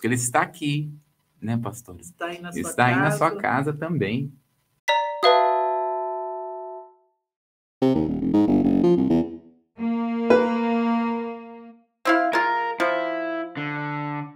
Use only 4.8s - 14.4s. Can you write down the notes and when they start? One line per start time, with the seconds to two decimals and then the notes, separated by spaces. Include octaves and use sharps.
4.88 D5 A#5 B6
5.23 F#4 B4 E5 F5 A5 D#6
7.82 C3
7.95 D#2
8.08 D#1
8.21 F1
8.33 G#2
8.47 G1
8.64 F#1
8.83 F3
8.97 C2
9.10 E2
9.80 A#3
10.30 B4
12.05 C4 E4 F5
12.33 G#3 F4 A#4
12.80 F3 E4
13.57 D3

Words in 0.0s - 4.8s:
Ele está aqui, né, pastor? Está aí na sua está casa. aí na sua casa também.